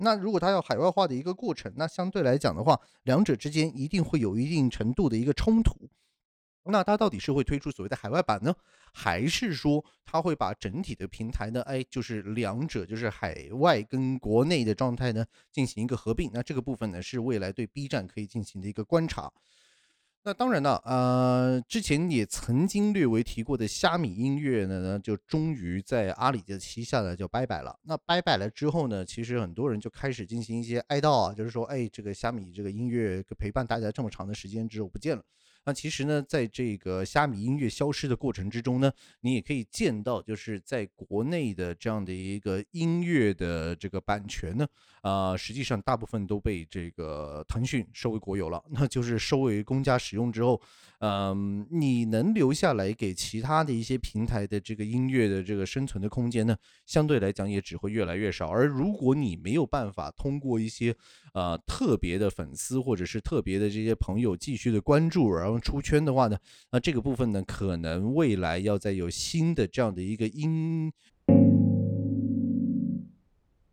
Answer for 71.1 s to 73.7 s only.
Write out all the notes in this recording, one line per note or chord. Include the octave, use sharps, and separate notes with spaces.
G#2 D#3 F#3 A#3 C4 C#4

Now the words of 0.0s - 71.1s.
那如果它要海外化的一个过程，那相对来讲的话，两者之间一定会有一定程度的一个冲突。那它到底是会推出所谓的海外版呢，还是说它会把整体的平台呢，哎，就是两者就是海外跟国内的状态呢进行一个合并？那这个部分呢是未来对 B 站可以进行的一个观察。那当然了，呃，之前也曾经略微提过的虾米音乐呢，呢就终于在阿里的旗下呢就拜拜了。那拜拜了之后呢，其实很多人就开始进行一些哀悼啊，就是说，哎，这个虾米这个音乐陪伴大家这么长的时间之后不见了。那其实呢，在这个虾米音乐消失的过程之中呢，你也可以见到，就是在国内的这样的一个音乐的这个版权呢，啊，实际上大部分都被这个腾讯收为国有了，那就是收为公家使用之后，嗯，你能留下来给其他的一些平台的这个音乐的这个生存的空间呢，相对来讲也只会越来越少。而如果你没有办法通过一些呃特别的粉丝或者是特别的这些朋友继续的关注，然后出圈的话呢，那这个部分呢，可能未来要再有新的这样的一个音